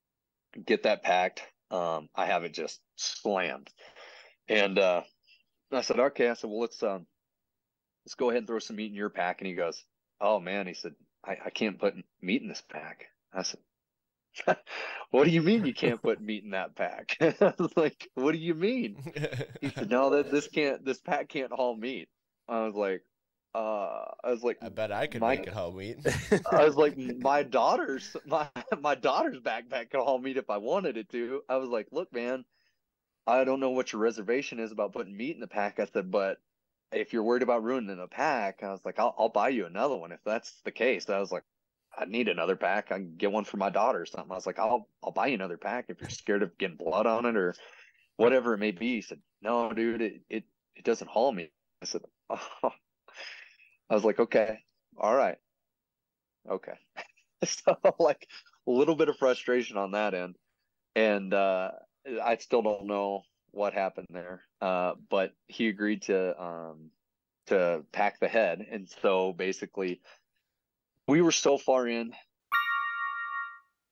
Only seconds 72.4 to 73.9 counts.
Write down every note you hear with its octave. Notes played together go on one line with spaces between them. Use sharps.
C#6 D6 F6 A#6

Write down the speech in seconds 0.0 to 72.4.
get that packed. Um, I have it just slammed. And uh, I said, okay. I said, well, let's um, let's go ahead and throw some meat in your pack. And he goes, oh man, he said, I, I can't put meat in this pack. I said, what do you mean you can't put meat in that pack? I was like, what do you mean? He said, no, that this can't, this pack can't haul meat. I was like, uh, I was like, I bet I could My- make it home meat. I was like, my daughter's my my daughter's backpack could haul meat if I wanted it to. I was like, look, man, I don't know what your reservation is about putting meat in the pack. I said, but if you're worried about ruining the pack, I was like, I'll I'll buy you another one if that's the case. I was like, I need another pack. I can get one for my daughter or something. I was like, I'll I'll buy you another pack if you're scared of getting blood on it or whatever it may be. He said, No, dude, it it, it doesn't haul me. I said, Oh. I was like, okay, all right. Okay. so like a little bit of frustration on that end. And uh I still don't know what happened there. Uh but he agreed to um to pack the head. And so basically we were so far in,